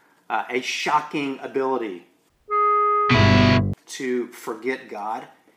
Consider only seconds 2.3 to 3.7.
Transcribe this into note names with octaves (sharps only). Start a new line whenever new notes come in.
G#4
G1 B2 E4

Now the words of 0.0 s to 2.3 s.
uh, a shocking ability